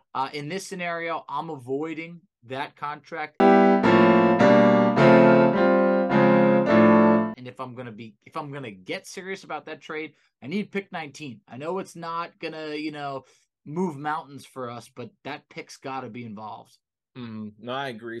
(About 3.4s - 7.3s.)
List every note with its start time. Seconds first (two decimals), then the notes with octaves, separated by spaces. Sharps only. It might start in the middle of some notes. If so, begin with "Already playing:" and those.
Already playing: G3 B3 E4 G4
3.83 A2 F3 A#3 C#4
4.39 B2 G3 A#3 D4
4.96 C#3 F3 A3 C4 F4
5.53 G3 C4 F4
6.10 C#3 F3 G#3 C4
6.66 A2 F3 A3 D4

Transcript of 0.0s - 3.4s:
uh, in this scenario, I'm avoiding that contract.